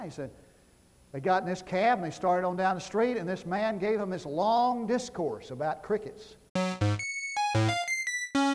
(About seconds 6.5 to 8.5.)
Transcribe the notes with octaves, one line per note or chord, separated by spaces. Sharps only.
F#3
G#2
C#7
G#5
A2
F5
C7
B6
C#4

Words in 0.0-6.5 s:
He said, They got in this cab and they started on down the street, and this man gave them this long discourse about crickets.